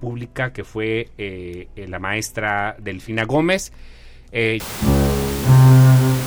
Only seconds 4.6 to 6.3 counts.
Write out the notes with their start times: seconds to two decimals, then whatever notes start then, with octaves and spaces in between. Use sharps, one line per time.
4.81 C#2
5.45 C3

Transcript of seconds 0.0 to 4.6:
Pública que fue eh, la maestra Delfina Gómez. Eh,